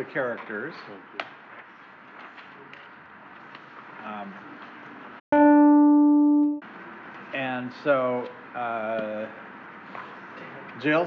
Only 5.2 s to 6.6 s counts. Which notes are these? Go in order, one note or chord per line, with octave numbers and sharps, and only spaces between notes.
D4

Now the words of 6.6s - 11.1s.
and so, uh, Jill,